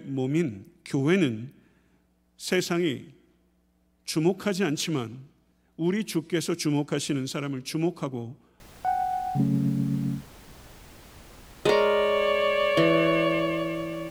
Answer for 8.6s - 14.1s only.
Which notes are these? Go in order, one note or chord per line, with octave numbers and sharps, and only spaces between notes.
F#5 G5
C#3 F#3 A3 C#4
G#3 A#4 C#5 D5
E3